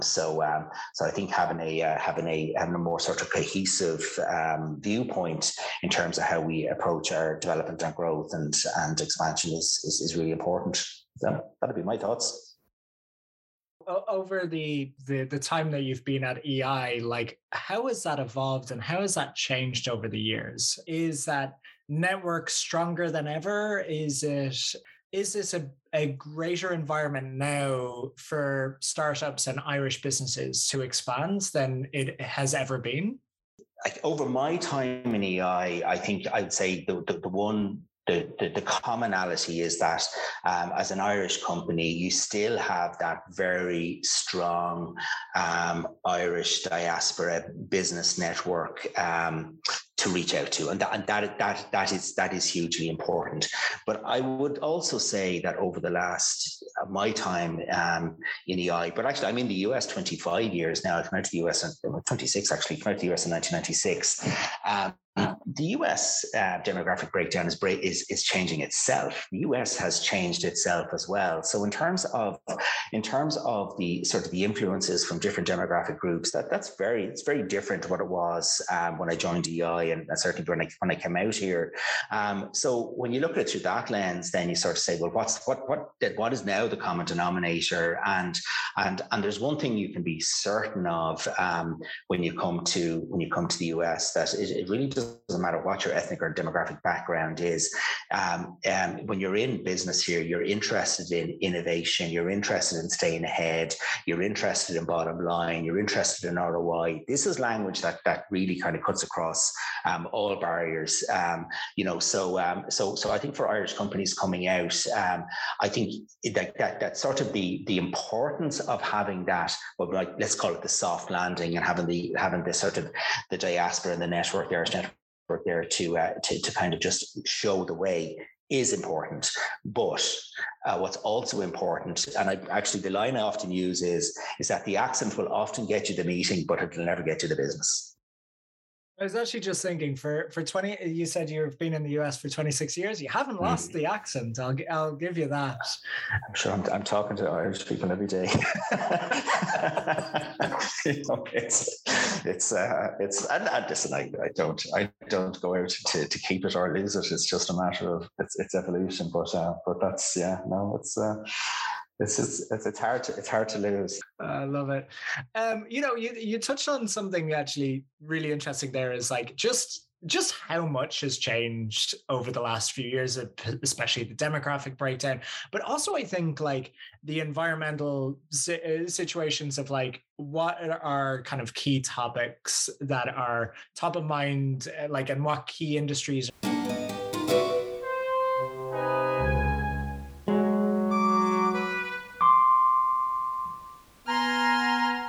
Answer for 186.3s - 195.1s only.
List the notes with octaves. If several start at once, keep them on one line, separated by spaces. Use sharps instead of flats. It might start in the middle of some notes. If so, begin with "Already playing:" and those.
A#3 D4 F#5
B3 D#5
G4
D#3 F4
F#4 A#4 B4 D5 E5 F#5
C5
C3
D#4 B4 G#5
C#2 G#5
F#3 G#3
D6
B4
C6 D6
B3 G#5 A#5 C6 F6